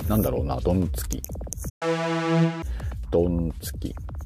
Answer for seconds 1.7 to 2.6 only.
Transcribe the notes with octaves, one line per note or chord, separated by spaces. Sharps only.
E3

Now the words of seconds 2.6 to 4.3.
どんつき。